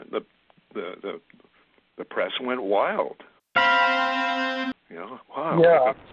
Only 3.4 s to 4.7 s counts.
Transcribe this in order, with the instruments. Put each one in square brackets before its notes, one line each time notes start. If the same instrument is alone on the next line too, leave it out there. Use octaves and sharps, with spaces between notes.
[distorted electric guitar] C4 C5 [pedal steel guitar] F5 B5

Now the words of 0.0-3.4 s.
And the the the the press went wild.